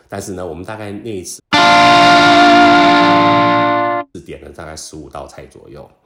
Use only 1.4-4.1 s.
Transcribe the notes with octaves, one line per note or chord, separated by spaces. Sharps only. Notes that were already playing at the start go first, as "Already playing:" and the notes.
D4 F4 F5